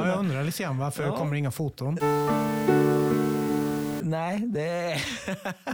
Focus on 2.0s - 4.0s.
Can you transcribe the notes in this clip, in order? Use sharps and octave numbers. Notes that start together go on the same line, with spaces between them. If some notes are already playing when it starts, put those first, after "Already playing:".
Already playing: D3 A4
A3 D4
D3 F#4
A3 D4
D3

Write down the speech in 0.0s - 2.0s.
Ja, jag undrar lite grann varför Ja. det kommer inga foton.